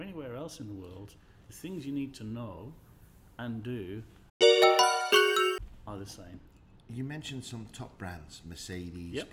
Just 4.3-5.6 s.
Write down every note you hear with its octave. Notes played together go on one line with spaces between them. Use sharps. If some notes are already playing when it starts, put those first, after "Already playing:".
F#4 A#4 D5
D#5 G5 E6
F#5 B5 F6
F#4 G#4 C#6 F#6 G6 F7
E6